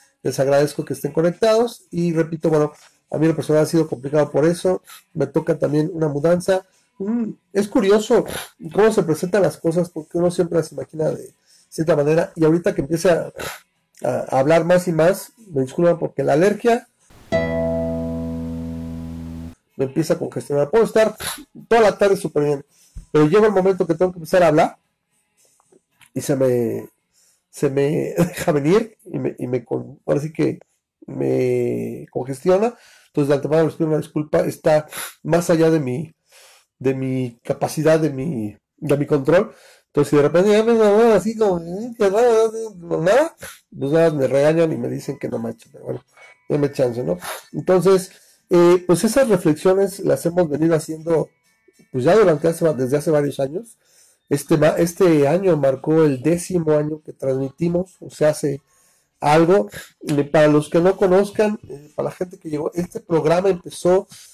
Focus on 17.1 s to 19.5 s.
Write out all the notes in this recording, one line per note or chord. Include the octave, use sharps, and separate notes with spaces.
E2 E5